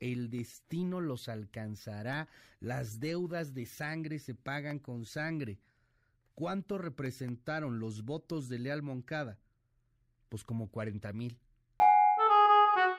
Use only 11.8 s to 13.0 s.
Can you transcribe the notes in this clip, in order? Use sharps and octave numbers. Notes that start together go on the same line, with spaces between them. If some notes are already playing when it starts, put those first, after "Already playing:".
Already playing: F#5 G#5
A4
G#4
G#4
G#4
F#4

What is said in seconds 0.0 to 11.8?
el destino los alcanzará, las deudas de sangre se pagan con sangre. ¿Cuánto representaron los votos de Leal Moncada? Pues como 40 mil.